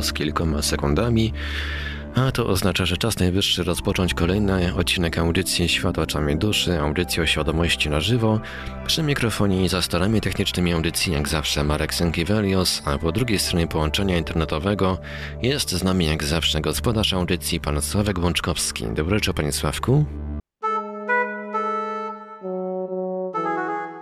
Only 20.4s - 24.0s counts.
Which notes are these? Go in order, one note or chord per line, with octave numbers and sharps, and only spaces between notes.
G#3 A4
B4
A4
F#3
F#3
E3 A4
G#4
F#4
G#4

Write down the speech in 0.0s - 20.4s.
z kilkoma sekundami a to oznacza, że czas najwyższy rozpocząć kolejny odcinek audycji Świat oczami duszy, audycji o świadomości na żywo. Przy mikrofonie i za starami technicznymi audycji jak zawsze Marek Sękiewelios, a po drugiej stronie połączenia internetowego jest z nami jak zawsze gospodarz audycji pan Sławek Wączkowski. Dobry wieczór panie Sławku.